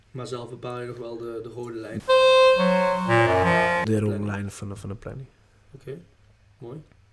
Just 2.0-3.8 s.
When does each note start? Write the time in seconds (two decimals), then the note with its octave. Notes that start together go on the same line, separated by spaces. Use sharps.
2.09 C5
2.58 F#3
3.07 A#2
3.27 F#2
3.44 F3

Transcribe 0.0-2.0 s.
Maar zelf bepaal je nog wel de, de rode lijnen.